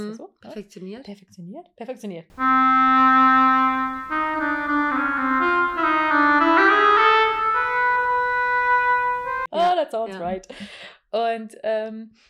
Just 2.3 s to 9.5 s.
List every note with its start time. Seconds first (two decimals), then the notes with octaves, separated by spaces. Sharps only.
2.39 C4
4.10 D#4
4.36 D#4
4.40 D4
4.68 D4
4.91 C4
4.97 C#4
5.18 C4
5.40 F4
5.77 E4
5.83 D#4
6.11 D4
6.40 E4
6.58 G4
6.69 G#4
6.98 A4
7.54 B4
7.97 B4
9.26 C5